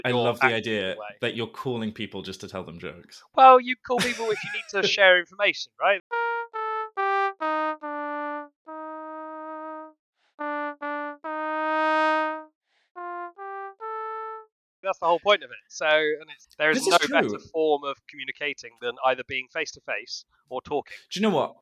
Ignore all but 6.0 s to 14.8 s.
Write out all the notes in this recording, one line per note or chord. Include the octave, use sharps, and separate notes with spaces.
A#4
A4
G4
D#4
D4
D#4
D4
D4
D#4
F4
G4
A4